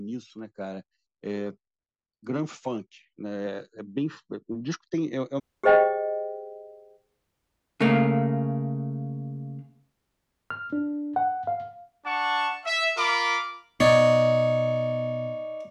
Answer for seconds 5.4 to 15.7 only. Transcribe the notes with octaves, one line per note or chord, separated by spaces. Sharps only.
G4 G#4 C5 D#5 G5
C#3 A3 A#3
F6
D4
F#5
F5
D4 F#5 A5 C#6
E5
F4 A#4 B5 D6
B2 B3 D#4 C#5 D5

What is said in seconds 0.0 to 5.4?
nisso, né, cara? É, Grand Funk, né? É bem, o disco tem é, é uma